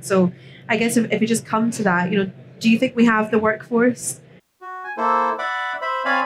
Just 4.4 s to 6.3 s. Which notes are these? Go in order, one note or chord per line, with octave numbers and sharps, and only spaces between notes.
F#4
G#5
A#3 E4 A4 C5
D5 E5 F#5 B5 D6
C5 E5 B5
C4 C#5 D5 F5 G#5 B5